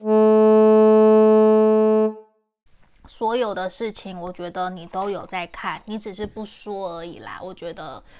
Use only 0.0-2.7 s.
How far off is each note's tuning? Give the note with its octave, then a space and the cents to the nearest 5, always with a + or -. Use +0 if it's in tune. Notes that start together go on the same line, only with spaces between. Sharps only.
A3 -30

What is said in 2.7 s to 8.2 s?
所有的事情，我觉得你都有在看，你只是不说而已啦。我觉得